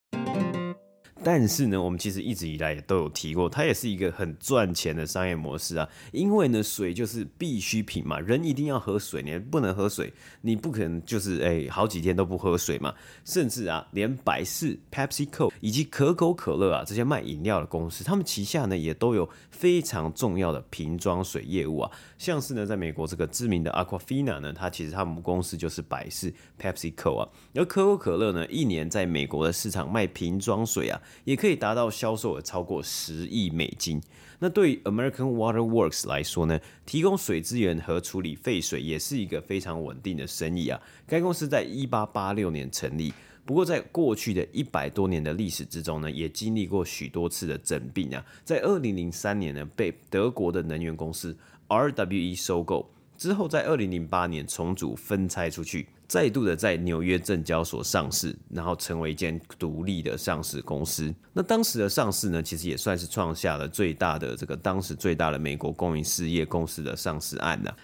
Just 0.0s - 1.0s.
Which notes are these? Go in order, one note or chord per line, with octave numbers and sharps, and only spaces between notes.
C3 A#3
C4
E3 G3
F3
F3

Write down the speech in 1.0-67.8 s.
但是呢，我们其实一直以来也都有提过，它也是一个很赚钱的商业模式啊。因为呢，水就是必需品嘛，人一定要喝水，你不能喝水，你不可能就是哎、好几天都不喝水嘛。甚至啊，连百事 PepsiCo。以及可口可乐啊，这些卖饮料的公司，他们旗下呢也都有非常重要的瓶装水业务啊。像是呢，在美国这个知名的 Aquafina 呢，它其实他们公司就是百事 PepsiCo 啊。而可口可乐呢，一年在美国的市场卖瓶装水啊，也可以达到销售额超过十亿美金。那对于 American Water Works 来说呢，提供水资源和处理废水也是一个非常稳定的生意啊。该公司在一八八六年成立。不过，在过去的一百多年的历史之中呢，也经历过许多次的整并啊。在二零零三年呢，被德国的能源公司 RWE 收购。之后，在二零零八年重组分拆出去，再度的在纽约证交所上市，然后成为一间独立的上市公司。那当时的上市呢，其实也算是创下了最大的这个当时最大的美国公营事业公司的上市案呢。